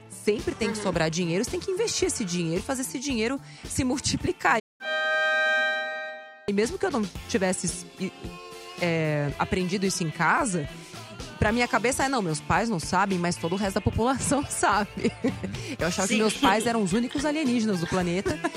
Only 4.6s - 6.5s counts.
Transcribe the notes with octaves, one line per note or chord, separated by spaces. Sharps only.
D#5 G5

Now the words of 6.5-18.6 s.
E mesmo que eu não tivesse é, aprendido isso em casa, pra minha cabeça é, não, meus pais não sabem, mas todo o resto da população sabe. Eu achava Sim. que meus pais eram os únicos alienígenas do planeta